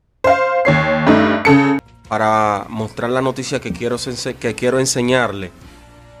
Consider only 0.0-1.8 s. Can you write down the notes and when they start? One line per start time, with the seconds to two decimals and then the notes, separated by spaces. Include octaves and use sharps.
0.24 C5 F5
0.65 D#2 C#5 C7
1.07 G2 A3 D#4
1.45 C#3 A4 C#7